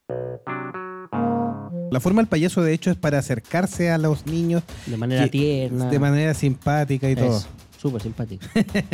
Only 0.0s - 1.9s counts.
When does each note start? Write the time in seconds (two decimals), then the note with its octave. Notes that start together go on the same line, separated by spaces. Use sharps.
0.10 B1
0.47 C3 F#3 D4
0.74 F#3
1.13 G#2 C#3 A#3
1.67 F3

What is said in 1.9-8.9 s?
La forma del payaso, de hecho, es para acercarse a los niños de manera que- tierna. de manera simpática y todo. Súper simpático.